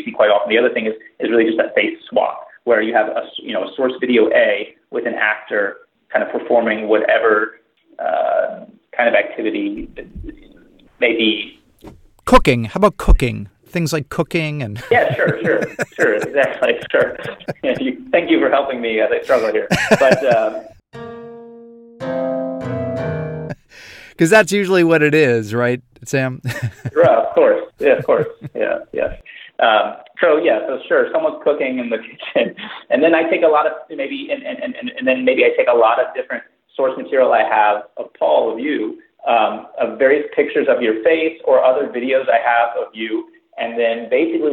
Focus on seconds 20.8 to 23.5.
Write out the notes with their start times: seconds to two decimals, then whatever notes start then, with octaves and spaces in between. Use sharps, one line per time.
20.93 A#3 A#5
22.00 F3 C4 C#4 D#4 E4
22.61 F#2 B2 E5
22.96 E2 D#3 C#4 D4 D5